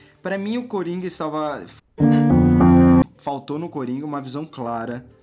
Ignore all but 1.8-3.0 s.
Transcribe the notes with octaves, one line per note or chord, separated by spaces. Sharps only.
D3 A#3
F2 B3
F2 C4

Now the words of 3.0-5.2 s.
Faltou no Coringa uma visão clara